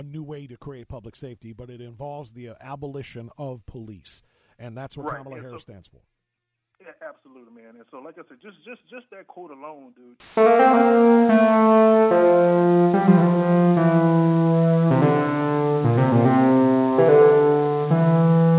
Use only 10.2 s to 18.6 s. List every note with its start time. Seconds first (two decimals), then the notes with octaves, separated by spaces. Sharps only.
10.37 A3
10.46 A#3
10.59 C4
10.73 A#3
11.29 A3
12.11 F3
12.94 G3
13.07 F3
13.17 E3
13.22 F3
13.77 E3
14.91 C3
15.02 D3
15.84 A#2
15.97 C3
16.12 A#2
16.25 C3
16.98 E3
17.08 D3
17.91 E3